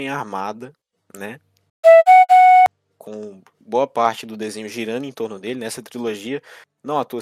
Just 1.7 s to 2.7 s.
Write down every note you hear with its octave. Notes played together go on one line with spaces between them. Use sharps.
E5
F#5
F#5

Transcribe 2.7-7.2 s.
Com boa parte do desenho girando em torno dele. Nessa trilogia, não à toa